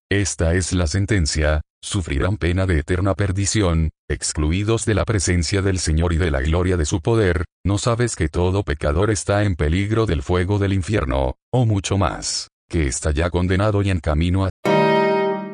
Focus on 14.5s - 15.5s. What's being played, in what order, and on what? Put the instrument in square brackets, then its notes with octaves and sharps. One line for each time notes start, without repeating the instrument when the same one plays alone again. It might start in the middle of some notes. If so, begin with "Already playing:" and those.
[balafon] D#3 A3 E4 [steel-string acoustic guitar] G3 [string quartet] D#4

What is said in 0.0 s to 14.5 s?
Esta es la sentencia, sufrirán pena de eterna perdición, excluidos de la presencia del Señor y de la gloria de su poder, no sabes que todo pecador está en peligro del fuego del infierno, o mucho más que está ya condenado y en camino a